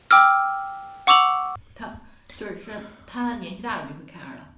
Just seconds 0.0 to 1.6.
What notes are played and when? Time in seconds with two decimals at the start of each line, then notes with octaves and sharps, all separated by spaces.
0.11 G5 D6 E6 F6
1.07 F#5 C#6 D6 E6 F7 F#7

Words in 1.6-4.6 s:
他就是是 他年纪大了就会 care 了。